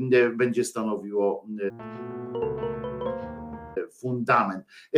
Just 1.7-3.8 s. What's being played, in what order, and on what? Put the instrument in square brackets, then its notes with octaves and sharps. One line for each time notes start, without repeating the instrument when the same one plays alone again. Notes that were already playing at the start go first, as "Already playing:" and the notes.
Already playing: [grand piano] A#2
A3
B2
B2
B2
[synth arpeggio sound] A#4
[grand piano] C#2 [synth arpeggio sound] A4
[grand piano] A3
[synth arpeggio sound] A#4
[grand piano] A3
[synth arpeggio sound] B4
[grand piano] F#3
[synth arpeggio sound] B4
[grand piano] A#3 [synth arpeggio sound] C5
[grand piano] D#2
A#3
A#3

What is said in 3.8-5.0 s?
fundament.